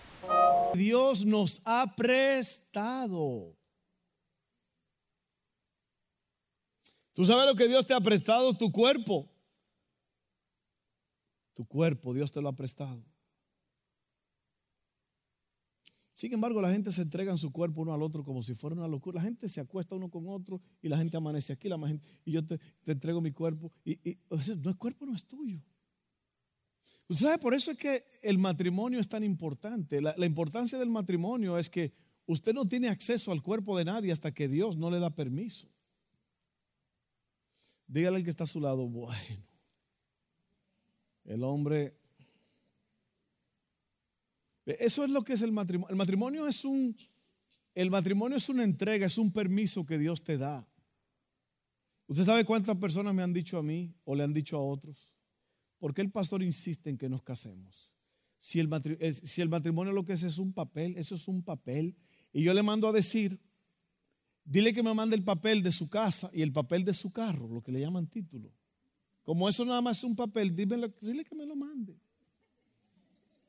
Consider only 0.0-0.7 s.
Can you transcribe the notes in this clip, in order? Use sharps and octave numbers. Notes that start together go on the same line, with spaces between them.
F#3
F3 G#3 D#5
D#3 F#3